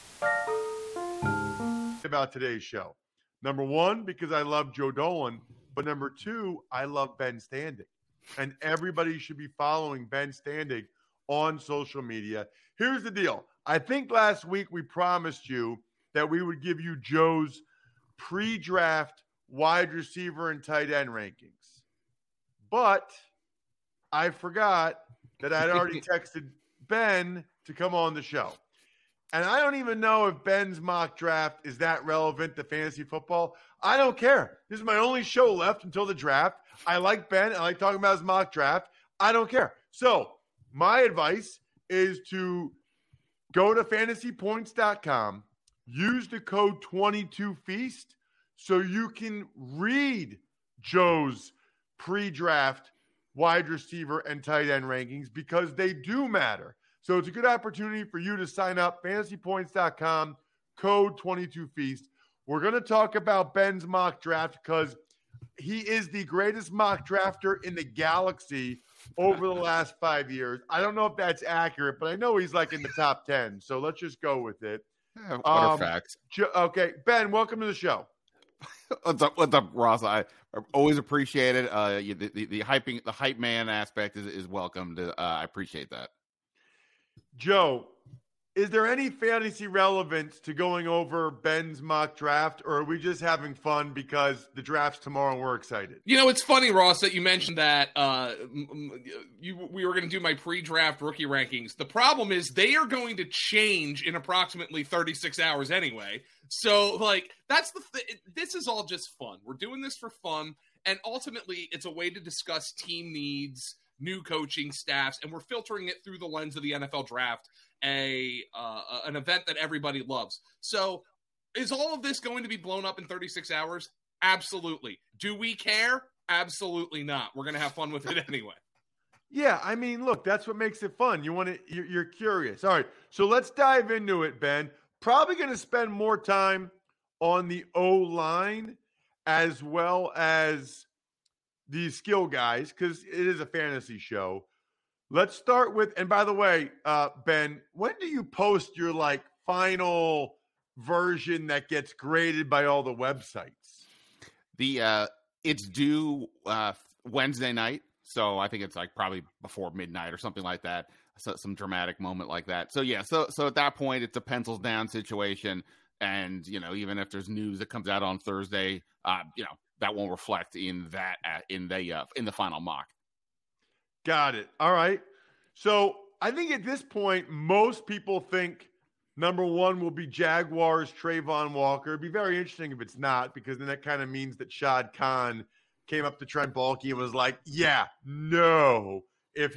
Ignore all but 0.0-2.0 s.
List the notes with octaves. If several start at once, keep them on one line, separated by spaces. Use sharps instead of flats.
D5 F5 A5 D6 F6 A#6
A4 A#5 D#6
F4
C#2 G#2 G4 A5 F6
A#3